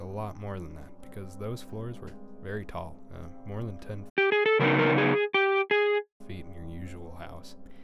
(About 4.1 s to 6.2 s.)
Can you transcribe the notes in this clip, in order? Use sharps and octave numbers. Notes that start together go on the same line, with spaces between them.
G4
G#4
A4
C#3 F#3 B3 D#4 A#4
A#4
G#4
G4
G#4